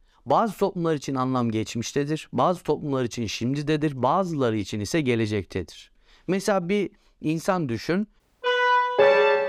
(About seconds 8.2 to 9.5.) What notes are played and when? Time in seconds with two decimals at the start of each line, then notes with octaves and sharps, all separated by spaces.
8.44 B4
8.99 G3 G#4 C#5 A5 E7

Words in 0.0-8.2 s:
Bazı toplumlar için anlam geçmiştedir. Bazı toplumlar için şimdidedir. Bazıları için ise gelecektedir. Mesela bir insan düşün.